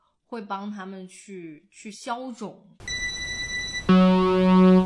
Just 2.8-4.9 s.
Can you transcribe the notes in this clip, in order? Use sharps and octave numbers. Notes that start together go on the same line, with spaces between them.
B6
F#3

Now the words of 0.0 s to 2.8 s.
会帮他们去去消肿。